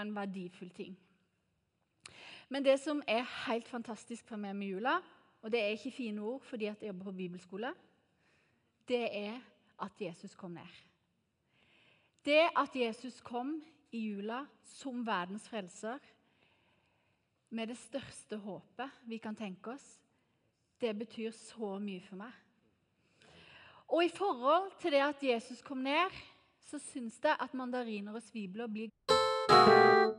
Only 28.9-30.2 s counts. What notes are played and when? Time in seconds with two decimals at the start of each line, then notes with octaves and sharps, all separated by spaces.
29.09 A4 C5
29.49 B2 G#3 A#3 F#4 G#4 E6
29.67 A3 G4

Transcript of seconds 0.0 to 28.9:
en verdifull ting. Men det som er helt fantastisk for meg med jula, og det er ikke fine ord fordi jeg jobber på bibelskole, det er at Jesus kom ned. Det at Jesus kom i jula som verdens frelser, med det største håpet vi kan tenke oss, det betyr så mye for meg. Og i forhold til det at Jesus kom ned, så syns jeg at mandariner og svibler blir